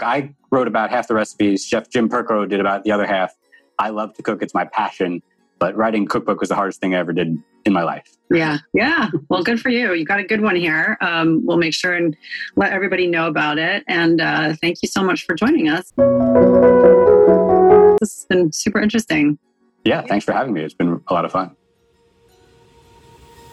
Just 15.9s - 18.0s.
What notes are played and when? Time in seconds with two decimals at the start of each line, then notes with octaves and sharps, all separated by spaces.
15.98 B2 C#5
16.20 E5
16.35 B4
16.41 F#3 C#5
16.53 C#5
16.62 B4
16.84 F#3 B4
17.06 G#4
17.27 F#3 E4
17.49 F#4
17.70 F#3 G#4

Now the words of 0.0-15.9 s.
I wrote about half the recipes. Chef Jim Perko did about the other half. I love to cook; it's my passion. But writing cookbook was the hardest thing I ever did in my life. Yeah, yeah. Well, good for you. You got a good one here. Um, we'll make sure and let everybody know about it. And uh, thank you so much for joining us.